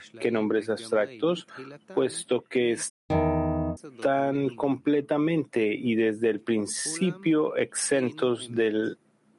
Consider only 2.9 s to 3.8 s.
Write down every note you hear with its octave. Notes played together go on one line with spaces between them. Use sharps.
E2 D#3